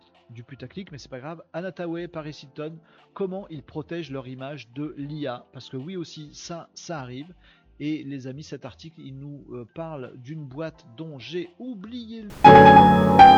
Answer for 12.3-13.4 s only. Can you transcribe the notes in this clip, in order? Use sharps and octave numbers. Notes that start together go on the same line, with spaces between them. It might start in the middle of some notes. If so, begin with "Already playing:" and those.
F#2 D3 F#3 A3 G#5
G#5
G#5
G#5
G5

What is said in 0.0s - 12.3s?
du putaclic, mais c'est pas grave. Anataway, Paris Hilton, comment ils protègent leur image de l'IA Parce que oui aussi, ça, ça arrive. Et les amis, cet article, il nous euh, parle d'une boîte dont j'ai oublié le